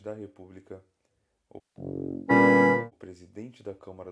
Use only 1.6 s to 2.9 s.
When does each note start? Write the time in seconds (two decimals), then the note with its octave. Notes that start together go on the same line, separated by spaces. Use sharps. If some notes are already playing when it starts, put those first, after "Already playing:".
1.77 F#1
2.30 G1 A#2 G3 C#4 B4 B5